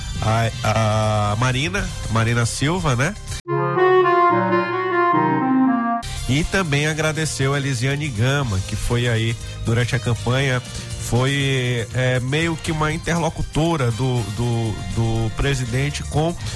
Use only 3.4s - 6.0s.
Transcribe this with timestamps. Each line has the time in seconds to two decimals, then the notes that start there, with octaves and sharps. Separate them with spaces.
3.48 C#3 F3 F4
3.76 F#4
4.03 F4
4.30 A#2 F#3 D#4
4.51 F4
4.71 F#4
4.91 F4
5.12 C3 D#3 F#3 D#4
5.28 C#4
5.39 C4
5.66 A#3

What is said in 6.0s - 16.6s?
E também agradeceu a Elisiane Gama, que foi aí durante a campanha, foi é, meio que uma interlocutora do, do, do presidente com